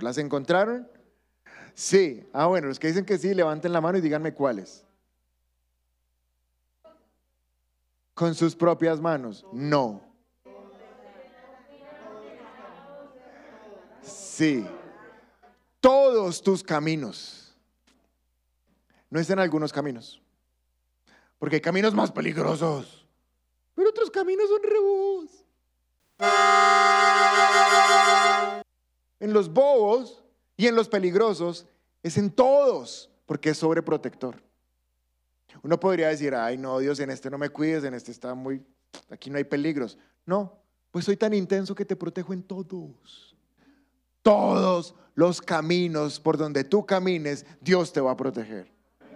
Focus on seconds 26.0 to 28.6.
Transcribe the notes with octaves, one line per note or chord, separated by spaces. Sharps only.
G#3 G4 F5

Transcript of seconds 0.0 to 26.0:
¿Las encontraron? Sí. Ah, bueno, los que dicen que sí, levanten la mano y díganme cuáles. Con sus propias manos. No. Sí. Todos tus caminos. No es en algunos caminos. Porque hay caminos más peligrosos. pero otros caminos son rebobos.